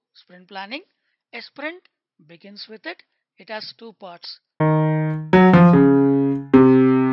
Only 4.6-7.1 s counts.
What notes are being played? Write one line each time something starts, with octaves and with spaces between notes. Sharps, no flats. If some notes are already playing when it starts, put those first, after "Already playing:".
Already playing: D#3
F#3
F3
C#3
C3